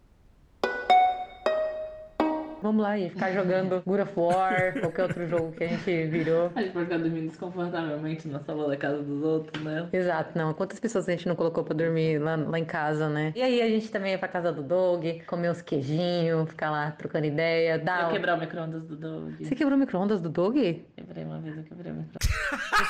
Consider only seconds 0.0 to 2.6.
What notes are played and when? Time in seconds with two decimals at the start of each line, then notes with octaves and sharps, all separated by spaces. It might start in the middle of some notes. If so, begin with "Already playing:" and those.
0.63 B4
0.90 F#5
1.46 D#5
2.20 D#4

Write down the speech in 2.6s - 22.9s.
Vamos lá e ficar jogando God of War, qualquer outro jogo que a gente virou. A gente pode ficar dormindo desconfortavelmente na sala da casa dos outros, né? Exato, não. Quantas pessoas a gente não colocou pra dormir lá, lá em casa, né? E aí a gente também ia pra casa do Doug, comer uns queijinhos, ficar lá trocando ideia, dar. Eu quebrar o micro-ondas do Doug. Você quebrou o micro-ondas do Doug? Quebrei uma vez, eu quebrei o micro-ondas.